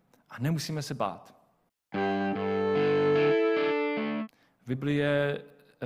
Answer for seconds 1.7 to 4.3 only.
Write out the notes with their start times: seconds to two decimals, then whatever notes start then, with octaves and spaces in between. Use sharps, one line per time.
1.94 G2 G4
2.35 G2 A4
2.75 D3
3.16 E4
3.56 D4
3.97 A3